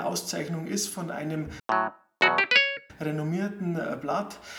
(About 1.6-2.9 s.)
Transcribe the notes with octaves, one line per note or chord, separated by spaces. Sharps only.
A2 F#3
E2 B2 F#3 F#4
G4
B4
C#5